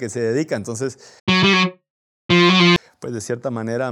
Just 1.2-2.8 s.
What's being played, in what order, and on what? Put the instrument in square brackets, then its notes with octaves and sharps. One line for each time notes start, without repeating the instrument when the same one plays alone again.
[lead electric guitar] F#3
G3
F#3
F3
F#3
F3